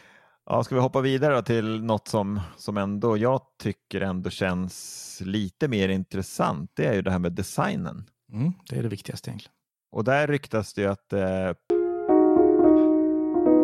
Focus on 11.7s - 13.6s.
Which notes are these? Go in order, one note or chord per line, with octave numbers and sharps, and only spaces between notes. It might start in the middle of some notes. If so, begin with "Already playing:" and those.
Already playing: F4 G#4
D#4 F#4
F4 G#4
F4
D#4 F#4
F4
B3 D#4